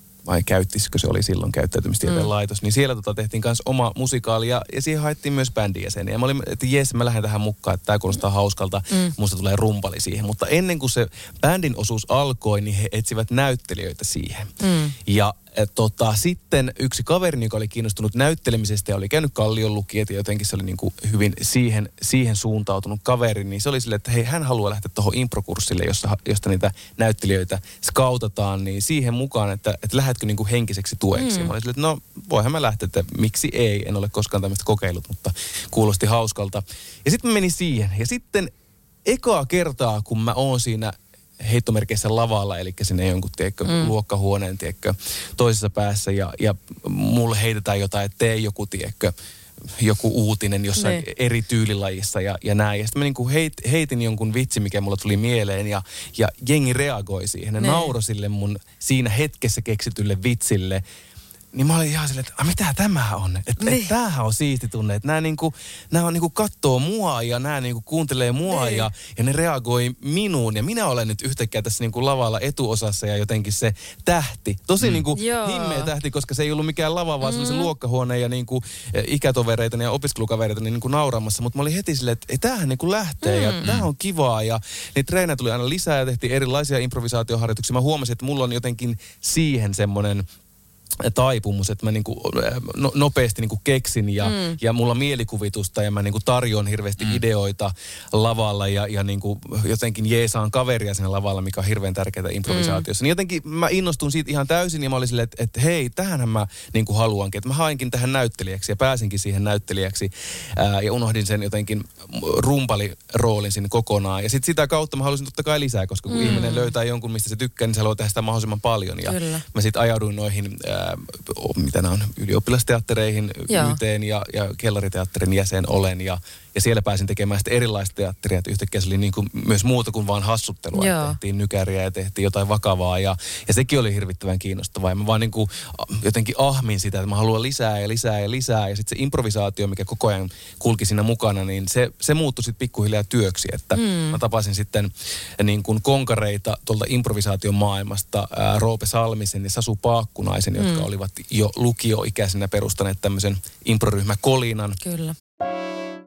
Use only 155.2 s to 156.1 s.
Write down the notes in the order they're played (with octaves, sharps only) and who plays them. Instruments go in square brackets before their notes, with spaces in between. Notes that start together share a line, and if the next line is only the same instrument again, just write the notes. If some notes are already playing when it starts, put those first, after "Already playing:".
[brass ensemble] F#3 D4 E4 [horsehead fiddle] C#5 [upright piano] F5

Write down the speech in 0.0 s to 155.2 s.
vai käyttisikö se oli silloin käyttäytymistieteen mm. laitos, niin siellä tota tehtiin myös oma musikaali ja, ja siihen haettiin myös bändijäseniä. Ja mä olin, että jes, mä lähden tähän mukaan, että tämä kuulostaa hauskalta, mm. musta tulee rumpali siihen. Mutta ennen kuin se bändin osuus alkoi, niin he etsivät näyttelijöitä siihen. Mm. Ja et, tota, sitten yksi kaveri, joka oli kiinnostunut näyttelemisestä ja oli käynyt Kallion lukijat ja jotenkin se oli niin kuin hyvin siihen, siihen suuntautunut kaveri, niin se oli silleen, että hei, hän haluaa lähteä tuohon improkurssille, jossa, josta niitä näyttelijöitä skautataan, niin siihen mukaan, että, että lähdetkö niin kuin henkiseksi tueksi. Mm. Mä olin silleen, että no voihan mä lähteä, että miksi ei, en ole koskaan tämmöistä kokeillut, mutta kuulosti hauskalta. Ja sitten mä menin siihen ja sitten ekaa kertaa, kun mä oon siinä heittomerkeissä lavalla, eli sinne jonkun tiedätkö, mm. luokkahuoneen tiedätkö, toisessa päässä ja, ja mulle heitetään jotain, että tee joku tiedätkö, joku uutinen jossain Niin. eri tyylilajissa ja, ja näin. Ja sitten mä niinku heit, heitin jonkun vitsi, mikä mulle tuli mieleen ja, ja jengi reagoi siihen. Ne Niin. nauroi sille mun siinä hetkessä keksitylle vitsille. Niin mä olin ihan silleen, että "A, mitä tämä on? Että niin. Et tämähän on siisti tunne. Että nämä niinku, on niinku kattoo mua ja nämä niinku kuuntelee mua Niin. ja, ja ne reagoi minuun. Ja minä olen nyt yhtäkkiä tässä niinku lavalla etuosassa ja jotenkin se tähti. Tosi mm. niinku Joo. himmeä tähti, koska se ei ollut mikään lava, vaan mm. se oli se luokkahuone ja niinku eh, ikätovereita ja opiskelukavereita niin niinku nauramassa. Mutta mä olin heti silleen, että ei, tämähän niinku lähtee mm. ja tämä on kivaa. Ja niin treenejä tuli aina lisää ja tehtiin erilaisia improvisaatioharjoituksia. Mä huomasin, että mulla on jotenkin siihen semmoinen taipumus, että mä niinku no, nopeasti niinku keksin ja, mm. ja mulla on mielikuvitusta ja mä niinku tarjoan hirveästi mm. ideoita lavalla ja, ja niinku jotenkin jeesaan kaveria siinä lavalla, mikä on hirveän tärkeää improvisaatiossa. Mm. Niin jotenkin mä innostun siitä ihan täysin ja mä olin silleen, että, että hei, tähänhän mä niinku haluankin. Että mä hainkin tähän näyttelijäksi ja pääsinkin siihen näyttelijäksi ää, ja unohdin sen jotenkin rumpaliroolin sinne kokonaan. Ja sitten sitä kautta mä halusin totta kai lisää, koska kun mm. ihminen löytää jonkun, mistä se tykkää, niin se haluaa tehdä sitä mahdollisimman paljon. Ja Kyllä. mä sitten ajauduin noihin ää, mitä nämä on, ylioppilasteattereihin, Joo. YTen ja, ja kellariteatterin jäsen olen. Ja, ja siellä pääsin tekemään sitten erilaista teatteria, että yhtäkkiä se oli niin kuin myös muuta kuin vaan hassuttelua. Joo. Että tehtiin nykäriä ja tehtiin jotain vakavaa ja, ja sekin oli hirvittävän kiinnostavaa. Ja mä vaan niin kuin jotenkin ahmin sitä, että mä haluan lisää ja lisää ja lisää. Ja sitten se improvisaatio, mikä koko ajan kulki siinä mukana, niin se, se muuttui sitten pikkuhiljaa työksi. Että mm. mä tapasin sitten niin kuin konkareita tuolta improvisaation maailmasta, ää, Roope Salmisen ja Sasu Paakkunaisen, jotka Mm. olivat jo lukioikäisenä perustaneet tämmöisen improryhmä Kolinan, Kyllä.